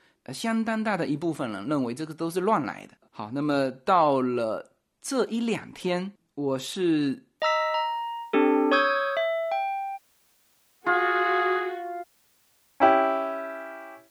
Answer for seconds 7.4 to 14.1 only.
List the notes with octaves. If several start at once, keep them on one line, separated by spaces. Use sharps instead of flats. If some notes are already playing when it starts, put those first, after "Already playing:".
D#5 A#5 E6 B6
A#5
C4 D4 G4 A4
C#5 C#6 D#6 E6 G6 G#6
E5
G5
F4 F#4 G#4
C#4 E4 G4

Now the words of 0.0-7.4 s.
呃相当大的一部分人认为这个都是乱来的。好，那么到了这一两天，我是